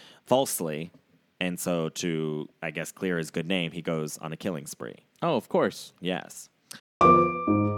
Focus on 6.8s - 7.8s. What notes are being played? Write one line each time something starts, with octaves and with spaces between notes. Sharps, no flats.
F3 B3 D6
G#2